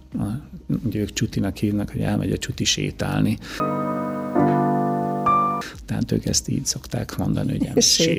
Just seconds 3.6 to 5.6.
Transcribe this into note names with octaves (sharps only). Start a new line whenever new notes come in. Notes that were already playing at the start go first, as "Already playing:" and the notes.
Already playing: D3 G3 B3 D#4 D#6
D3 G3 B3 D4 F4
D6